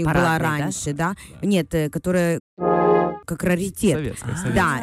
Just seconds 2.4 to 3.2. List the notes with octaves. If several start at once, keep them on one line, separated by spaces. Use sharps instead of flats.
D#2 F3 G#4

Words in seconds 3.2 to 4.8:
как раритет. Советская, советская. Да,